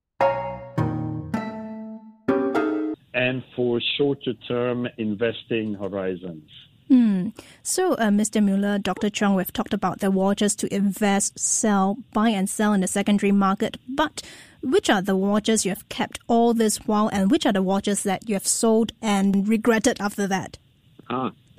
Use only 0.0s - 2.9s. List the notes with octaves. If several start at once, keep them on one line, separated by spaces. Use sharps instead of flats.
B1 C#5 F5 G#5 A#5
F2 A#2 D#3
A3 E5
B3 C#4 G4
D#4 G#4 A4 E5 F5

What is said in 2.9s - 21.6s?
and for shorter term investing horizons. Hmm. So, uh, Mr. Mueller, Dr. Cheong, we've talked about the watches to invest, sell, buy and sell in the secondary market. But which are the watches you have kept all this while, and which are the watches that you have sold and regretted after that? Ah,